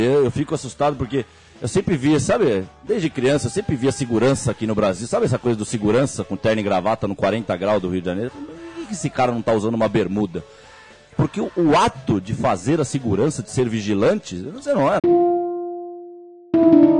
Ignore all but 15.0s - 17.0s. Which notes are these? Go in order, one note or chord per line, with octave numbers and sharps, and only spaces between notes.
F4
E4
D#4
D4
D#4